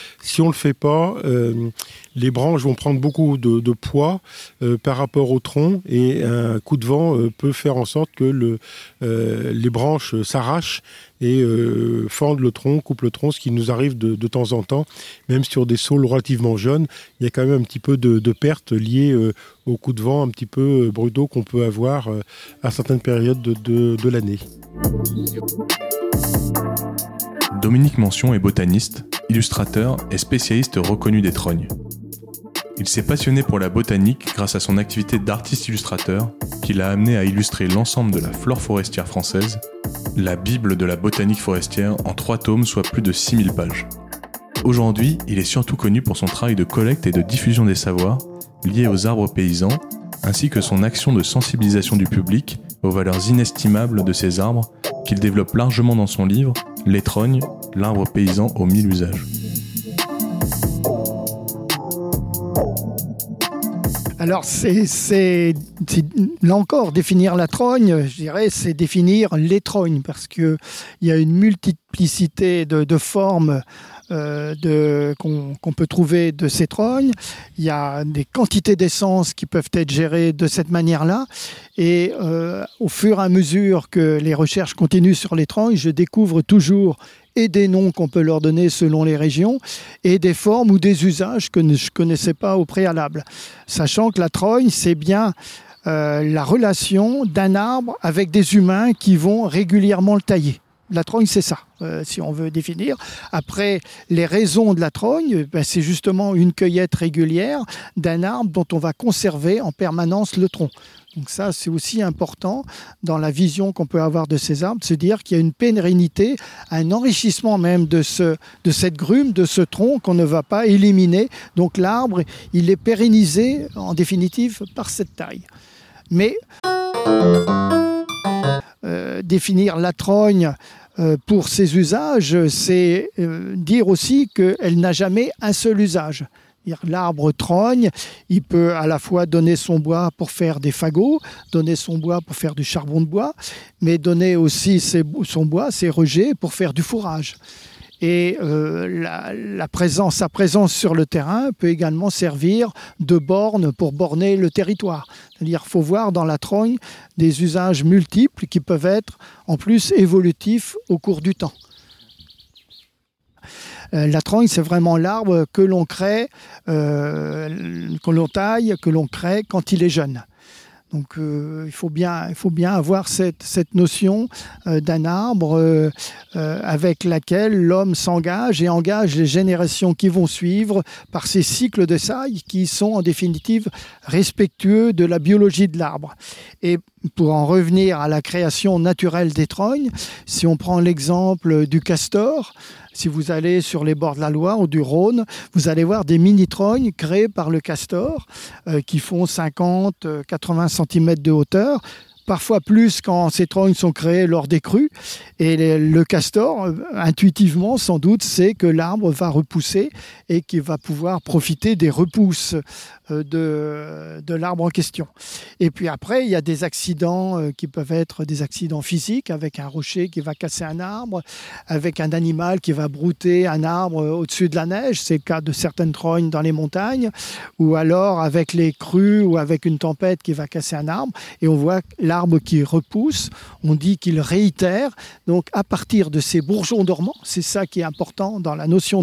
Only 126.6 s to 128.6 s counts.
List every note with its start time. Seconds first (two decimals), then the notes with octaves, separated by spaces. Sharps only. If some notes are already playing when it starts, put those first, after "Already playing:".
126.64 F#4
126.94 A#3
127.06 A2
127.20 F2
127.34 F5
127.47 G2
127.70 E4
128.09 D6
128.25 G3
128.43 C#3